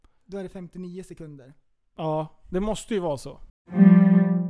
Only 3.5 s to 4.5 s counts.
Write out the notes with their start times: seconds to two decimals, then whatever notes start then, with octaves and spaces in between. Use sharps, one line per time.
3.69 F3 G3